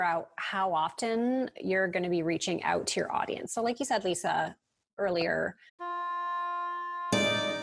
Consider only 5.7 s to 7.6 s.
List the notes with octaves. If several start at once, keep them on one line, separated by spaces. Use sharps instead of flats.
F4
D#4 D5